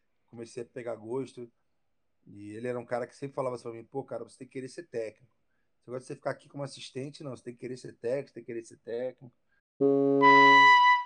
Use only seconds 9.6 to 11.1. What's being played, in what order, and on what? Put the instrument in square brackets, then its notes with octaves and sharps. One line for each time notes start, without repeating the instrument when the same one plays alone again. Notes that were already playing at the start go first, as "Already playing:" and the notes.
[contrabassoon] C#3
[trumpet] B5